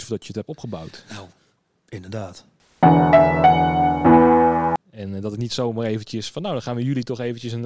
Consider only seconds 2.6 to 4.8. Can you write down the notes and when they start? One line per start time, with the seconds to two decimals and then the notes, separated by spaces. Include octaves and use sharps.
2.83 E1 E2 D3 F#5
3.13 E5
3.44 F#5
4.05 E2 E3 B3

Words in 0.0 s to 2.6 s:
voordat je het hebt opgebouwd. Nou, inderdaad.